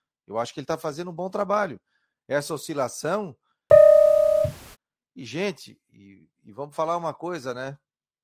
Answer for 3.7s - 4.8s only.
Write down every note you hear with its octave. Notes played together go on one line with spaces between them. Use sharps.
D5 D#5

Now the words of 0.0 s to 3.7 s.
Eu acho que ele está fazendo um bom trabalho. Essa oscilação.